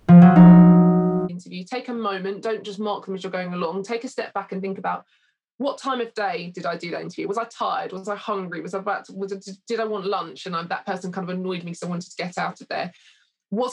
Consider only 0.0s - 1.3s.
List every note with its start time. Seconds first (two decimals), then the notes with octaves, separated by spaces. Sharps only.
0.08 F3
0.22 F#3
0.36 D#4